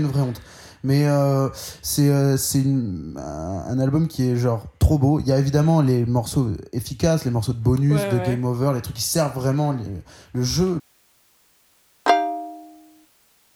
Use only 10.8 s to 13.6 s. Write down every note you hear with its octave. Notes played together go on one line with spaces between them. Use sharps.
D#4 G4 F5